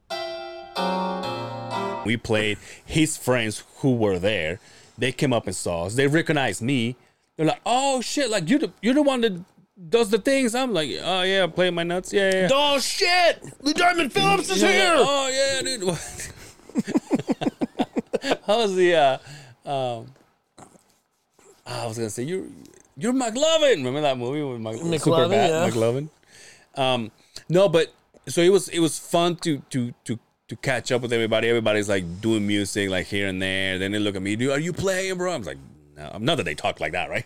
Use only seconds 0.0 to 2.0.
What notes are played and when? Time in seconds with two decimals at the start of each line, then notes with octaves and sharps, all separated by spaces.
0.10 F4 E5 G5
0.76 F#3 C4 F4 G#4 C5 D5
1.23 A#2 C4 G#5
1.71 G3 A#3 E4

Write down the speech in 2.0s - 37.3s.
we played, his friends who were there, they came up and saw us. They recognized me. They're like, "Oh shit! Like you, the, you're the one that does the things." I'm like, "Oh yeah, I'm playing my nuts. Yeah, yeah." yeah." Oh shit! Lou Diamond Phillips is Yeah, here. Oh yeah, dude. How was the? Uh, um, I was gonna say you're you're McLovin. Remember that movie with Mc, McLovin, Superbad, yeah. McLovin. Um, no, but so it was it was fun to to to to catch up with everybody. Everybody's like doing music like here and there. Then they look at me, dude, are you playing, bro? I'm like. No, not that they talk like that, right?